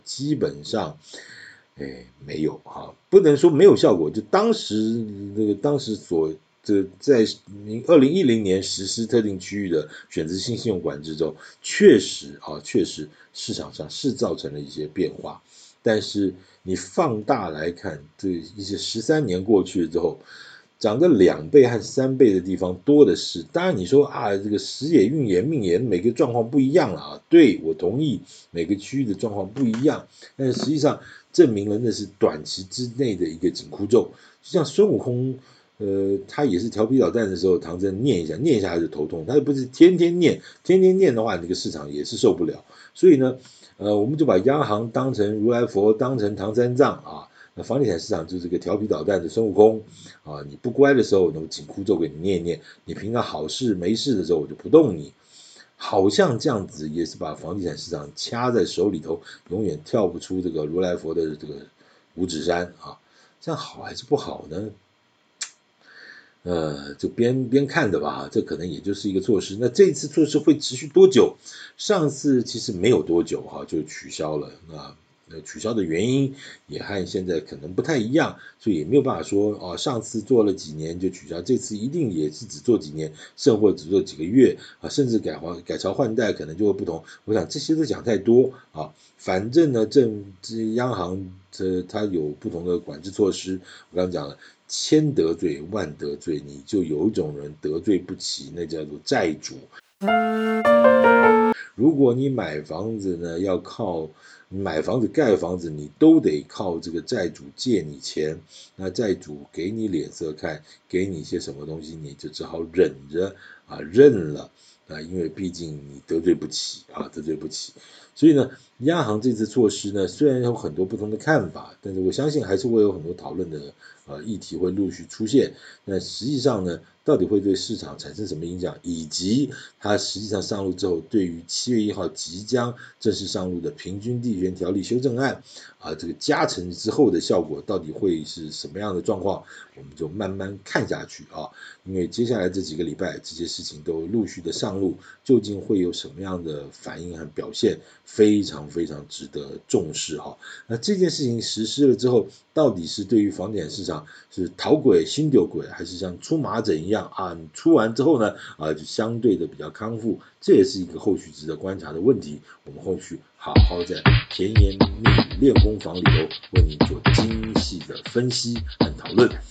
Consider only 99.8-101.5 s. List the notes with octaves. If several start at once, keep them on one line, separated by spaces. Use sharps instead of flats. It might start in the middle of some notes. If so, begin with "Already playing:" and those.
G3
A3 F5
A#3 D5
C5
A#4
A4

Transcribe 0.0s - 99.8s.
基本上，哎，没有哈，不能说没有效果，就当时那个当时所。这在二零一零年实施特定区域的选择性信用管制之后，确实啊，确实市场上是造成了一些变化。但是你放大来看，这一些十三年过去了之后，涨个两倍和三倍的地方多的是。当然你说啊，这个时也运也命也，每个状况不一样了啊。对，我同意，每个区域的状况不一样。但是实际上证明了那是短期之内的一个紧箍咒，就像孙悟空。呃，他也是调皮捣蛋的时候，唐僧念一下，念一下他就头痛。他又不是天天念，天天念的话，那个市场也是受不了。所以呢，呃，我们就把央行当成如来佛，当成唐三藏啊。那房地产市场就是个调皮捣蛋的孙悟空啊。你不乖的时候，我紧箍咒给你念一念；你平常好事没事的时候，我就不动你。好像这样子也是把房地产市场掐在手里头，永远跳不出这个如来佛的这个五指山啊。这样好还是不好呢？呃，就边边看着吧，这可能也就是一个措施。那这次措施会持续多久？上次其实没有多久哈，就取消了。那那取消的原因也和现在可能不太一样，所以也没有办法说哦，上次做了几年就取消，这次一定也是只做几年，甚或只做几个月啊，甚至改换改朝换代，可能就会不同。我想这些都讲太多啊，反正呢，政这央行这它有不同的管制措施，我刚刚讲了。千得罪万得罪，你就有一种人得罪不起，那叫做债主。